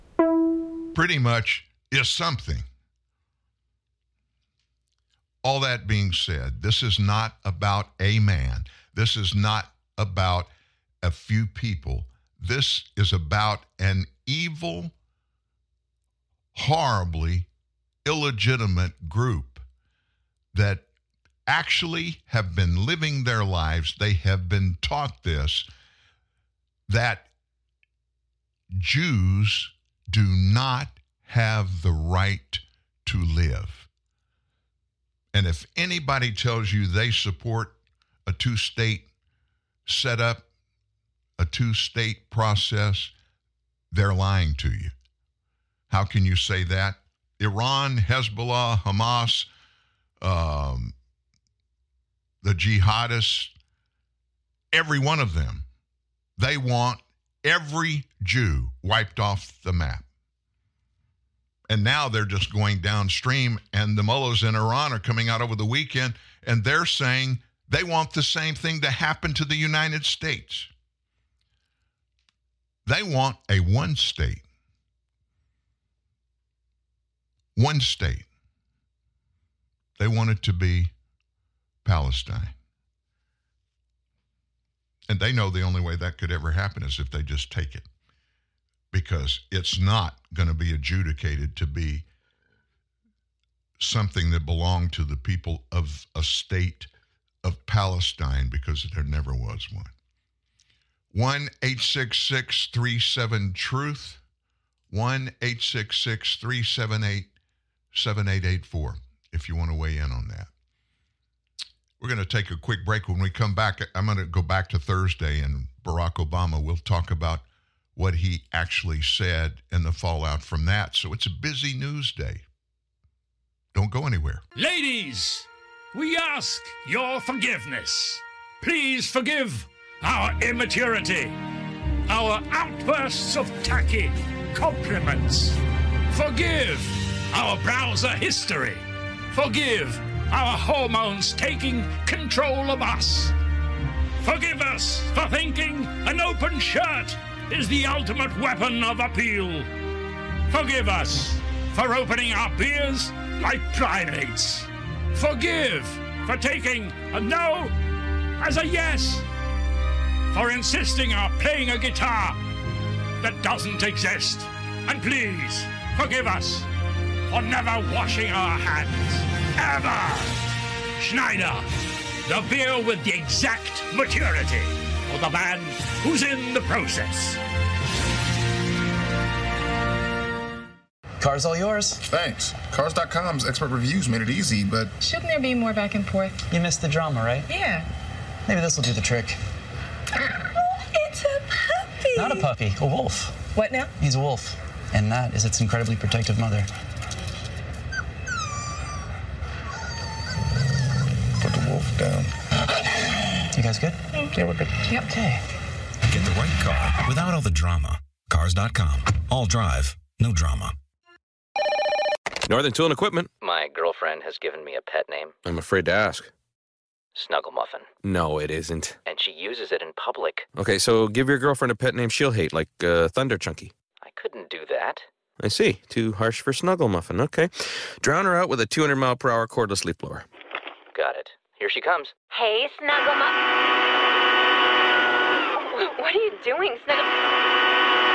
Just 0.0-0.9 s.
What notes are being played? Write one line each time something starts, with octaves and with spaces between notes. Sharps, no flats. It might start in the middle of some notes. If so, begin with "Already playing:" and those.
E4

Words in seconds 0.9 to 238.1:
pretty much is something. All that being said, this is not about a man. This is not about a few people. This is about an evil, horribly illegitimate group that actually have been living their lives. They have been taught this that Jews do not have the right to live. And if anybody tells you they support a two state setup, a two state process, they're lying to you. How can you say that? Iran, Hezbollah, Hamas, um, the jihadists, every one of them, they want every Jew wiped off the map. And now they're just going downstream, and the mullahs in Iran are coming out over the weekend, and they're saying they want the same thing to happen to the United States. They want a one state. one state. They want it to be Palestine. And they know the only way that could ever happen is if they just take it. Because it's not going to be adjudicated to be something that belonged to the people of a state of Palestine because there never was one. 1 866 37 Truth, 1 866 378 7884, if you want to weigh in on that. We're going to take a quick break. When we come back, I'm going to go back to Thursday and Barack Obama. We'll talk about what he actually said and the fallout from that. So it's a busy news day. Don't go anywhere. Ladies, we ask your forgiveness. Please forgive our immaturity, our outbursts of tacky compliments. Forgive our browser history. Forgive our hormones taking control of us. Forgive us for thinking an open shirt is the ultimate weapon of appeal. Forgive us for opening our beers like primates. Forgive for taking a no as a yes. For insisting on playing a guitar that doesn't exist. And please forgive us for never washing our hands. Ever. Schneider, the beer with the exact maturity of the man who's in the process. Car's all yours. Thanks. Cars.com's expert reviews made it easy, but. Shouldn't there be more back and forth? You missed the drama, right? Yeah. Maybe this will do the trick. It's a puppy. Not a puppy, a wolf. What now? He's a wolf. And that is its incredibly protective mother. Put the wolf down. You guys good? Yeah, we're good. Yep. Okay. Get the right car without all the drama. Cars.com. All drive, no drama. Northern Tool and Equipment. My girlfriend has given me a pet name, I'm afraid to ask. Snuggle Muffin, No, it isn't. and she uses it in public. Okay, so give your girlfriend a pet name she'll hate, like uh, Thunder Chunky. I couldn't do that. I see. Too harsh for Snuggle Muffin. Okay. Drown her out with a 200 mile per hour cordless leaf blower. Got it. Here she comes. Hey, Snuggle Muff. What are you doing, Snuggle?